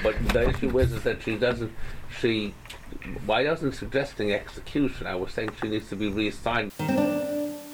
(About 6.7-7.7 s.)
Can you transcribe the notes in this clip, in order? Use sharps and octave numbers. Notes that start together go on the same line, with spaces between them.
D#3
C4
D4